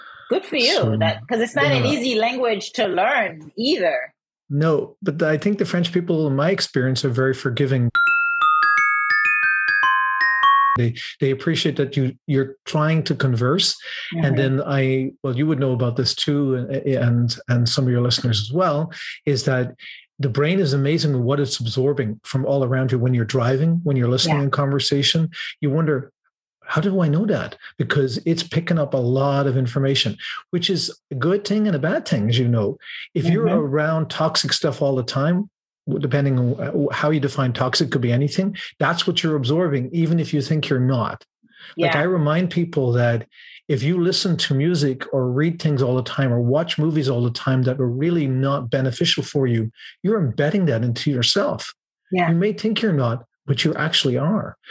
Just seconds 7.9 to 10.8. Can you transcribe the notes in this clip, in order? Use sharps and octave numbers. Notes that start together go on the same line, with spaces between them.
F6
E7
D#6
G#6
C#7
A6
D#7
G6
G#6
C6
A#6
C#6